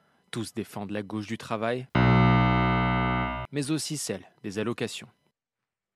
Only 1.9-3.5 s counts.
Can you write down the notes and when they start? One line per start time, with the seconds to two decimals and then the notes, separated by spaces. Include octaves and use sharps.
1.95 B1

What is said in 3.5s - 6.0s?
mais aussi celle des allocations.